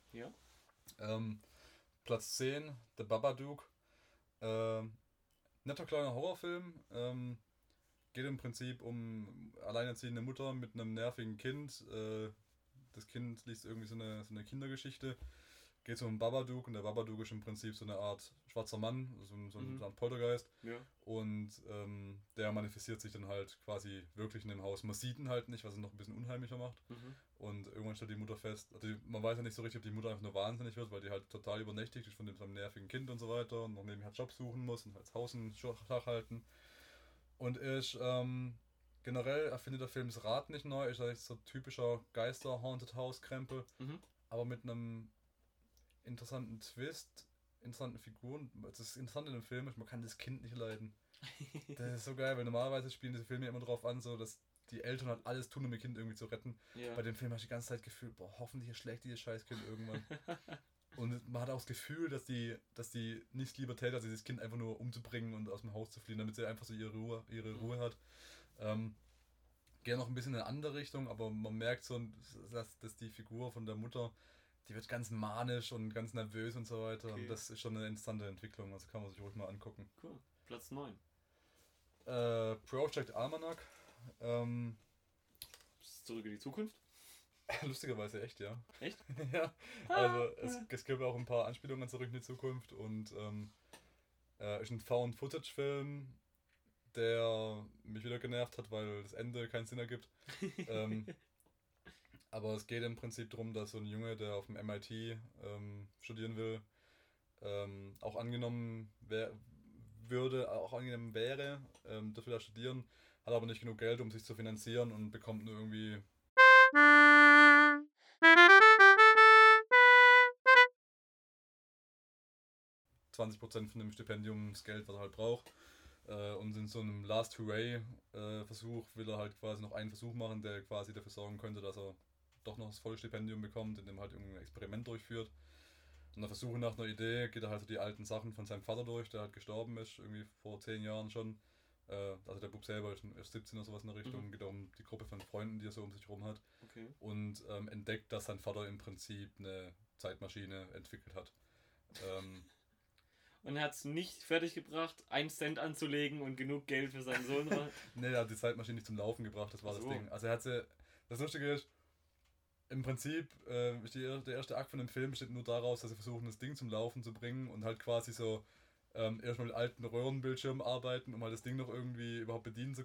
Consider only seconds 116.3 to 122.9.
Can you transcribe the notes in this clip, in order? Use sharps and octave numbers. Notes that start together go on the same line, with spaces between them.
C5
D4
E4
F4
G4
A4
G4
A4
A4
B4
C5
B4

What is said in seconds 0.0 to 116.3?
Ja. Ähm, Platz 10, The Babadook. Ähm, netter kleiner Horrorfilm. Ähm, geht im Prinzip um alleinerziehende Mutter mit einem nervigen Kind. Äh, das Kind liest irgendwie so eine, so eine Kindergeschichte geht um einen Babadook und der Babadook ist im Prinzip so eine Art schwarzer Mann, so, ein- so Mhm. so ein Poltergeist. Ja. Und ähm, der manifestiert sich dann halt quasi wirklich in dem Haus. Man sieht ihn halt nicht, was es noch ein bisschen unheimlicher macht. Mhm. Und irgendwann stellt die Mutter fest, also man weiß ja nicht so richtig, ob die Mutter einfach nur wahnsinnig wird, weil die halt total übernächtigt ist von dem, seinem nervigen Kind und so weiter und noch nebenher Job suchen muss und halt das Haus in Schach halten. Und ich, ähm, generell erfindet der Film das Rad nicht neu, ist eigentlich so typischer Geister-Haunted-House-Krempel, Mhm. aber mit einem interessanten Twist, interessanten Figuren. Das Interessante in dem Film ist, man kann das Kind nicht leiden. Das ist so geil, weil normalerweise spielen diese Filme immer darauf an, so dass die Eltern halt alles tun, um ihr Kind irgendwie zu retten. Ja. Bei dem Film hast du die ganze Zeit gefühlt, boah, hoffentlich schlägt dieses Scheißkind irgendwann. und man hat auch das Gefühl, dass die, dass die nichts lieber täte, als dieses Kind einfach nur umzubringen und aus dem Haus zu fliehen, damit sie einfach so ihre Ruhe, ihre Mhm. Ruhe hat. Ähm, Gehe noch ein bisschen in eine andere Richtung, aber man merkt so, dass, dass die Figur von der Mutter, die wird ganz manisch und ganz nervös und so weiter. Okay. Und das ist schon eine interessante Entwicklung, also kann man sich ruhig mal angucken. Cool. Platz 9. Äh, Project Almanac. Ähm, Zurück in die Zukunft. lustigerweise echt, ja. Echt? ja, also es, es gibt auch ein paar Anspielungen an zurück in die Zukunft und ähm, äh, ist ein Found-Footage-Film, der mich wieder genervt hat, weil das Ende keinen Sinn ergibt. ähm, aber es geht im Prinzip darum, dass so ein Junge, der auf dem MIT ähm, studieren will, ähm, auch angenommen wär, würde, auch angenommen wäre, ähm, dürfte da studieren, hat aber nicht genug Geld, um sich zu finanzieren und bekommt nur irgendwie